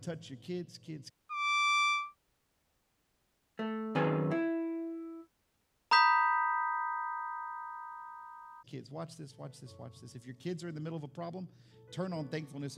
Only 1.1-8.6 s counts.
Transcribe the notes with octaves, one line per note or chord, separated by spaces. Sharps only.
D6
A3
F#2 D#3 C4 G#4 B4 G#5
E4
A#5 B5 D#6 G6 B6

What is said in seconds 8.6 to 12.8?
kids. Watch this, watch this, watch this. If your kids are in the middle of a problem, turn on thankfulness